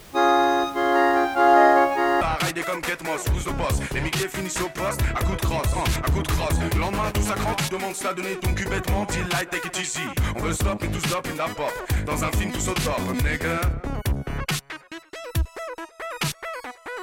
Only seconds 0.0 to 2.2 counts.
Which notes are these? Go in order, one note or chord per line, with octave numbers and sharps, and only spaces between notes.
C#4 F4 G#4 D#6
C#4 F4 G#4 C6
A#5
G5
C#4 F4 G#4 F5
D#5
C#5
G#5
C#4 F4 G#4 A#5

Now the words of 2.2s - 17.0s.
À rider comme Kate Moss, who's the boss. Les Mickey finissent au poste. À coup de crosse, hein, à coup de crosse. Le lendemain, tout ça crampe, tu demandes ça, donner ton cul bêtement. Deal light, take it easy. On veut stop et tout stop in la pop. Dans un film, tous au top, nigga.